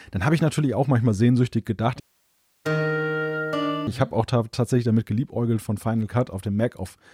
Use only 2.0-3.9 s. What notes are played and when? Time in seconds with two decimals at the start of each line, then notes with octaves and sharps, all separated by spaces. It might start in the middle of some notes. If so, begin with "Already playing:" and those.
2.66 D#3 A#4
3.53 D4 D5